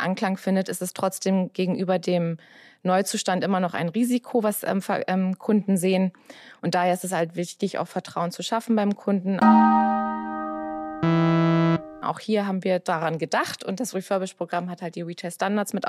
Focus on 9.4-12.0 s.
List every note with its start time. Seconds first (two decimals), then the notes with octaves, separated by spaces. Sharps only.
9.41 A3 D#4 G4 A#5
11.03 E3